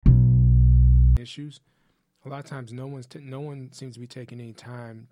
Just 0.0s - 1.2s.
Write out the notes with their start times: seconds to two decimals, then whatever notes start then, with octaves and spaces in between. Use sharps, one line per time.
0.06 B1